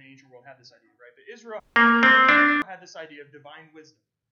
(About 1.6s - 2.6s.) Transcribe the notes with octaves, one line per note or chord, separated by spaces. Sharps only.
A#3
C4
D4